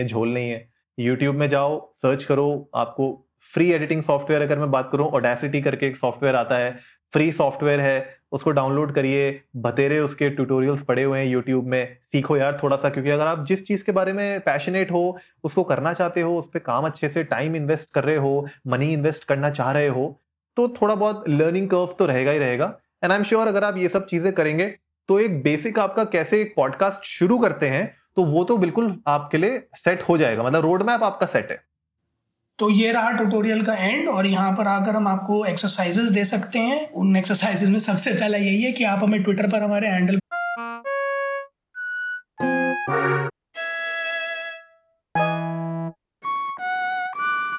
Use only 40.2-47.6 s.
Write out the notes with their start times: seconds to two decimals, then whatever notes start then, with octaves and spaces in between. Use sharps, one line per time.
40.32 F5
40.57 A#3
40.86 C#5
41.77 F#6
42.40 F3 C4 G#5
42.87 C#3 F#4 G4 A#4 D6
43.56 E5 G#6
45.15 E3 D#5 G#5
46.24 C#6
46.60 F#5
47.16 D6 F#6